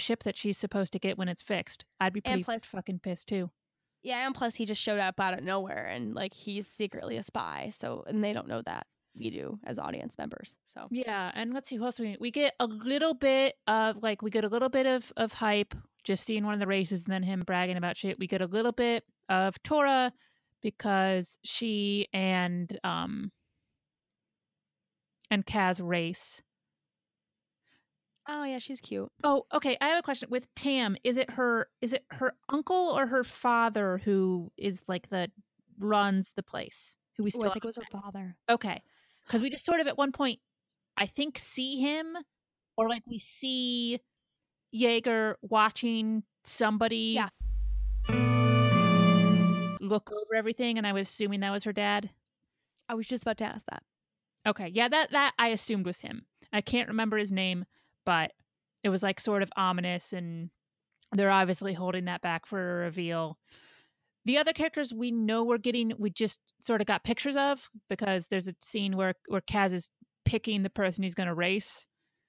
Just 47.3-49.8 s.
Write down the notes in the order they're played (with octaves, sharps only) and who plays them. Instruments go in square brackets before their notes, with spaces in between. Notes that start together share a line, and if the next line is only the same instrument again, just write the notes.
[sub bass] G1
[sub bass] A#2 [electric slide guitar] A3 B3 [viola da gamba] D5
[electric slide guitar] A2 G#3 [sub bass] F3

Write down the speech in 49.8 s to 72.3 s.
look over everything, and I was assuming that was her dad. I was just about to ask that. Okay, yeah, that that I assumed was him. I can't remember his name, but it was like sort of ominous, and they're obviously holding that back for a reveal. The other characters we know we're getting, we just sort of got pictures of because there's a scene where where Kaz is picking the person he's going to race.